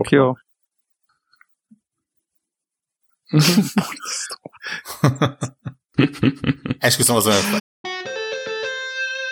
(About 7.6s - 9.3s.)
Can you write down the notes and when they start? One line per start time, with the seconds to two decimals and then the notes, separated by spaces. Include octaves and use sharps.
7.85 F#4
8.06 C5
8.16 A4
8.32 C5
8.47 A4
8.63 C5